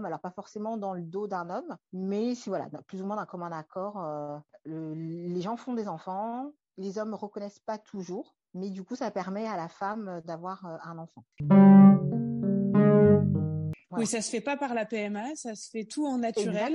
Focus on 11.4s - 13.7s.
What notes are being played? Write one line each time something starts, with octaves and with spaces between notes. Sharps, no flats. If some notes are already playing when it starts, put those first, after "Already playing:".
Already playing: D3
F#3 G3
C#3
A#3
G3
D3 G#3
G2
D#3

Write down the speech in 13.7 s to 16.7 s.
Oui, ça se fait pas par la PMA, ça se fait tout en naturel.